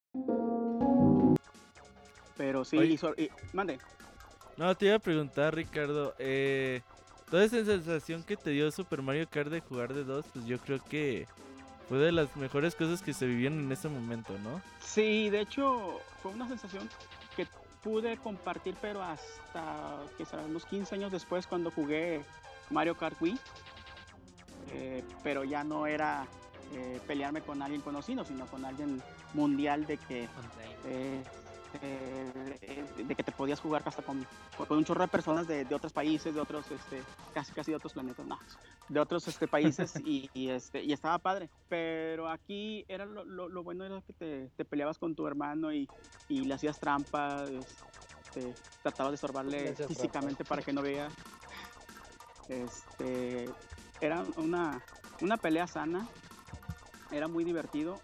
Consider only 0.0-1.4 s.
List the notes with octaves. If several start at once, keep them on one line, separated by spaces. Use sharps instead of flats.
C4
A#3 A#4
B3 C#4 G#5
G#1 G3
D#3 F#3 C4 D#4